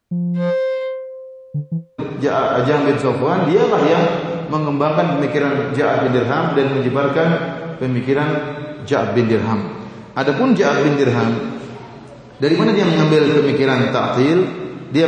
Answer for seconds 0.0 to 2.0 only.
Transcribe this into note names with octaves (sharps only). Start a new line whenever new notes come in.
F3
C5
D3
E3